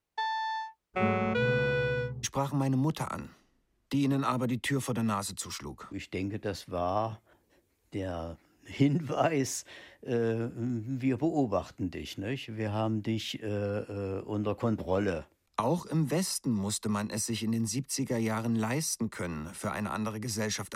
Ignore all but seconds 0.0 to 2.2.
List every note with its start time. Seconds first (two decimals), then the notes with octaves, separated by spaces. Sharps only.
0.18 A5
0.96 G#2 F#3 G#3 A3
1.35 C#2 B2 B4